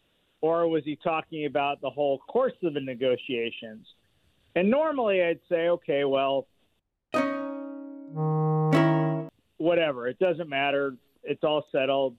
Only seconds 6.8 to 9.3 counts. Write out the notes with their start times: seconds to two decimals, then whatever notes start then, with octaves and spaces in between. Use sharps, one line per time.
7.14 C#4 D#4 D#5
8.10 D#3
8.73 C#4 E4 A#4